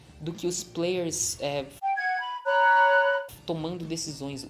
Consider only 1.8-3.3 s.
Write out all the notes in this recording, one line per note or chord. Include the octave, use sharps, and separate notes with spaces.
G5
F#5 G#6
B5
C#5 A#5 B5 F#6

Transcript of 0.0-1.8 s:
do que os players é,